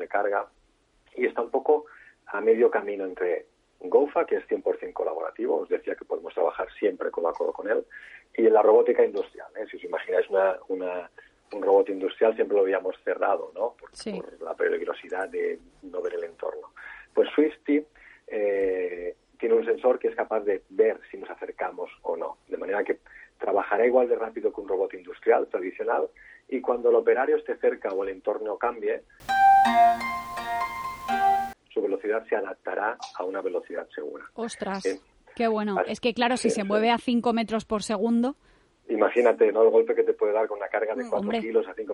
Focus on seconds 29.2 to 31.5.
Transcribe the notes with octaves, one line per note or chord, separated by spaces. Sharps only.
G5
A#3 F4 A#5
C6
A#3 F4 A#5
C6
C6
A#3 G4 G5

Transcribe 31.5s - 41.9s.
su velocidad se adaptará a una velocidad segura. ¡Ostras! ¿Eh? ¡Qué bueno! Así, es que claro, si sí, se mueve a 5 metros por segundo... Imagínate, ¿no? El golpe que te puede dar con una carga de 4 mm, kilos a 5